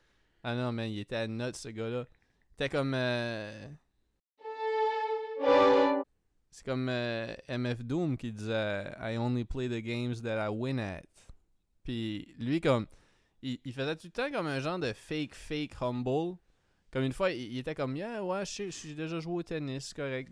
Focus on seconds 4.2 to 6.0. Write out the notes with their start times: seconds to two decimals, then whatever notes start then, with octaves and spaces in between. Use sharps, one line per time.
4.45 A4
5.42 C#4 D4 G4 B4 D5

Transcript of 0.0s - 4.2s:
Ah non, man, il était à note, ce gars-là. C'était comme. euh,